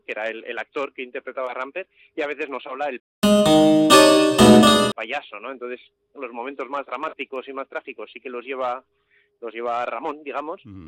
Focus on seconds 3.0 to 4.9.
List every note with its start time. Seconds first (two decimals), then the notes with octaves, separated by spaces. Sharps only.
3.23 G#3
3.46 D#3
3.90 D4 D#4 G4 C#5 G#5 A5
4.39 G#2 B2 A3 B3
4.63 D4 G#4